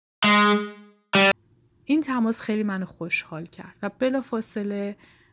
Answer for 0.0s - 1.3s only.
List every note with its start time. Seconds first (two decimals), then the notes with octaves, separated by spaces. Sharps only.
0.24 G#3
1.15 G3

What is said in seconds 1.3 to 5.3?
این تماس خیلی منو خوشحال کرد و بلا فاصله